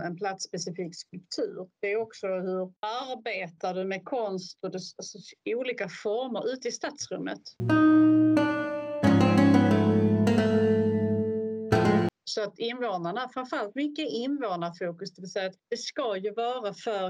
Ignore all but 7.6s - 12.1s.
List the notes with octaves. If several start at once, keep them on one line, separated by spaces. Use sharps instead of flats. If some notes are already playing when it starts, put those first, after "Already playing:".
Already playing: A#2 F#3
D#4
D4
G#2 F3 C#4
C4
C#4
B3
A3
A#3
A3
A2 F3 A3
G#3